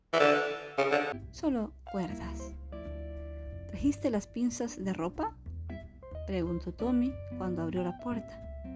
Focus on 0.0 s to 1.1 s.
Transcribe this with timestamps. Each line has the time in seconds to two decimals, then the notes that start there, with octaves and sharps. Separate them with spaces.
0.13 E3
0.19 D3
0.78 C#3
0.91 D3